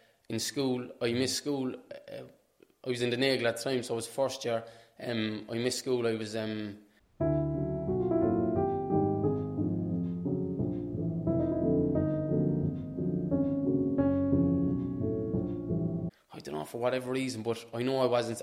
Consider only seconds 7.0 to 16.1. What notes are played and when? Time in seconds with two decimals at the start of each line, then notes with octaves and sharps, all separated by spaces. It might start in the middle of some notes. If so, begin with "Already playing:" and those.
7.20 D2 E4
7.54 C#3 F#3
7.87 B1 F#4
8.00 F4
8.11 E4
8.21 A2 F#3 A#3 F4
8.55 G#1 G4
8.90 G#2 D#3 G3 G4
9.23 G#1 G#4
9.57 G#2 F3
9.91 F2
10.25 C#3 F#3
10.59 A#1
10.93 A2 E3
11.27 F1 E4
11.39 D#4
11.51 E4
11.62 F2 D3 F#3 A3
11.95 G1 D#4
12.29 F2 D3 F#3 A#3
12.62 G#1
12.97 F#2 D3 F3
13.31 G#1 C#4
13.64 F#2 C#3 F#3 A#3
13.98 F#1 C#4
14.32 E2 C#3 F3
14.66 B1
15.00 A2 F#3 A3
15.34 A#1
15.69 A2 E3 G3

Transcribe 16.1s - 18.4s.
I don't know for whatever reason, but I know I wasn't.